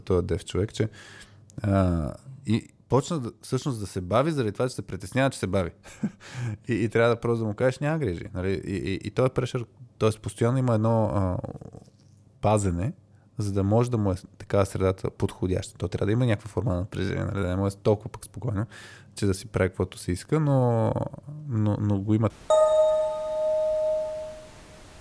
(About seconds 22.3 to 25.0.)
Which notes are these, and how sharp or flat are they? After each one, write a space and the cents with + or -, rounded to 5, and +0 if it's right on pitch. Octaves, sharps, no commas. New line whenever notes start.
D#5 +0 A5 +0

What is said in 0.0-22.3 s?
този дев човек, че а, и почна да, всъщност да се бави заради това, че се притеснява, че се бави. и, и трябва да просто да му кажеш, няма грижи. Нали? И, и, и той е прешър, т.е. постоянно има едно а, пазене, за да може да му е така средата подходяща. То трябва да има някаква форма на напрежение, нали? да не му е толкова пък спокойно, че да си прави каквото се иска, но, но, но го има